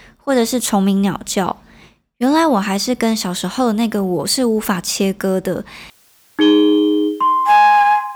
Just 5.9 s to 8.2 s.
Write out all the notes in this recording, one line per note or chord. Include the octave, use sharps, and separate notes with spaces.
D#4 G#4 G7
C6
G#5